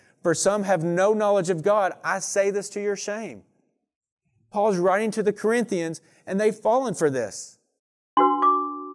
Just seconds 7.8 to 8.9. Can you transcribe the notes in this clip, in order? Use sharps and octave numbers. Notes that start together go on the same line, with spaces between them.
D4 F#4 B4 C6
D6